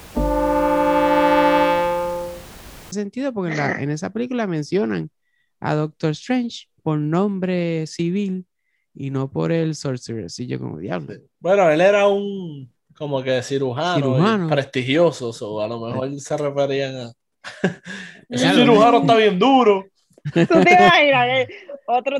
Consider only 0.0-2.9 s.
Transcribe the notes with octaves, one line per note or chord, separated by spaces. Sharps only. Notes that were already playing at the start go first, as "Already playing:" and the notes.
G1 F3 D4